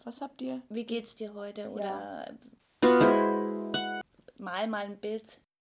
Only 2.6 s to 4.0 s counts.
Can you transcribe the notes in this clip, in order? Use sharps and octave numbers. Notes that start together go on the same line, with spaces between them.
B3 F4 F#4 F5
G#3 E4 C5
F#5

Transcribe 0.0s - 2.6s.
Was habt ihr? Wie geht's dir heute? Oder ja.